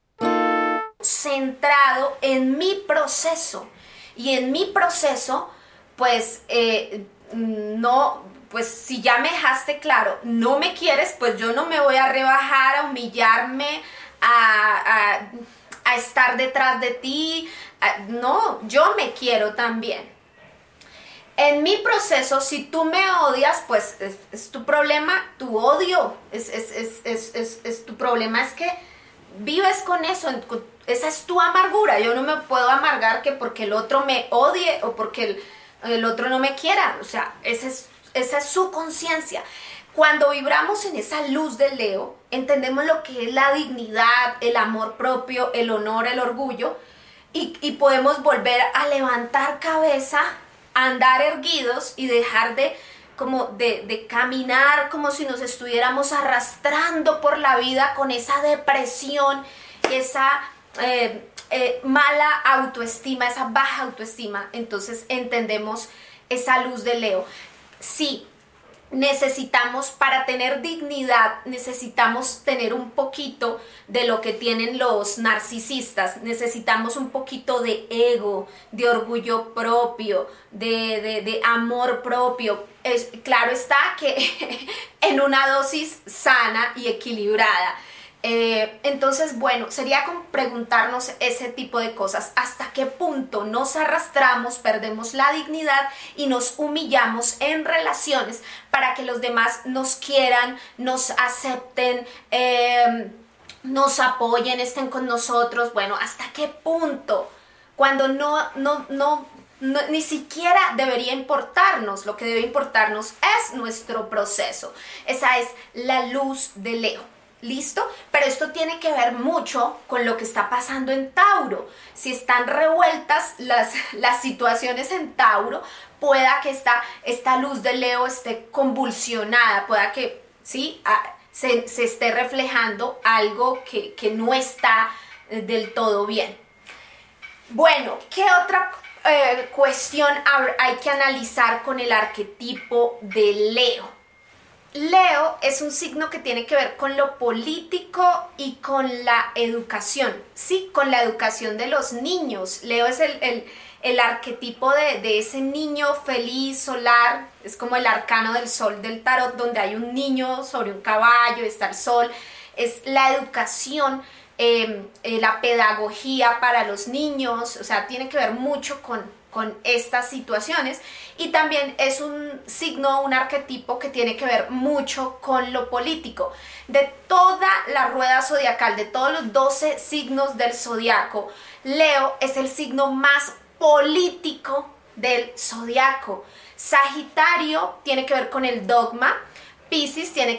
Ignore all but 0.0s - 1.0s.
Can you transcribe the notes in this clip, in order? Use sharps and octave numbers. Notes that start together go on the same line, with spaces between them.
A#3 D#4 F4 A4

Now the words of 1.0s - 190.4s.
centrado en mi proceso. Y en mi proceso, pues eh, no, pues si ya me dejaste claro, no me quieres, pues yo no me voy a rebajar, a humillarme, a, estar detrás de ti. no, yo me quiero también. En mi proceso, si tú me odias, pues es, tu problema, tu odio, es, es, tu problema, es que vives con eso, esa es tu amargura. Yo no me puedo amargar que porque el otro me odie o porque el, otro no me quiera. O sea, esa es, esa es su conciencia. Cuando vibramos en esa luz del Leo, entendemos lo que es la dignidad, el amor propio, el honor, el orgullo, y, podemos volver a levantar cabeza, andar erguidos y dejar de como de, caminar como si nos estuviéramos arrastrando por la vida con esa depresión, esa eh, eh, mala autoestima, esa baja autoestima. Entonces entendemos esa luz de Leo. Sí, necesitamos, para tener dignidad, necesitamos tener un poquito de lo que tienen los narcisistas, necesitamos un poquito de ego, de orgullo propio, de, amor propio. Es, claro está que en una dosis sana y equilibrada. Eh, entonces, bueno, sería como preguntarnos ese tipo de cosas. ¿Hasta qué punto nos arrastramos, perdemos la dignidad y nos humillamos en relaciones para que los demás nos quieran, nos acepten, eh, nos apoyen, estén con nosotros? Bueno, ¿hasta qué punto? Cuando no, no, no, ni siquiera debería importarnos, lo que debe importarnos es nuestro proceso. Esa es la luz de Leo. ¿Listo? Pero esto tiene que ver mucho con lo que está pasando en Tauro. Si están revueltas las, las situaciones en Tauro, pueda que esta, esta luz de Leo esté convulsionada, pueda que, ¿sí? Ah, se, esté reflejando algo que, no está eh, del todo bien. Bueno, ¿qué otra eh, cuestión hay que analizar con el arquetipo de Leo? Leo es un signo que tiene que ver con lo político y con la educación, sí, con la educación de los niños. Leo es el, arquetipo de, ese niño feliz, solar, es como el arcano del sol del tarot, donde hay un niño sobre un caballo, está el sol, es la educación. Em, eh, la pedagogía para los niños, o sea, tiene que ver mucho con, con estas situaciones y también es un signo, un arquetipo que tiene que ver mucho con lo político. De toda la rueda zodiacal, de todos los 12 signos del zodiaco, Leo es el signo más político del zodiaco. Sagitario tiene que ver con el dogma, Pisces tiene